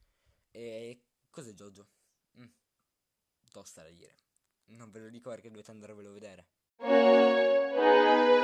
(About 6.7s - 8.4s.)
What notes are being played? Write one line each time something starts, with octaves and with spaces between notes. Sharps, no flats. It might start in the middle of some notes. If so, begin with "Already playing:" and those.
A#3 C#4 F#4 C#5
B3 D#4 G#4 B4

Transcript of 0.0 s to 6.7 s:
E cos'è Jojo? Mm. Tosta da dire. Non ve lo dico perché dovete andarvelo a vedere.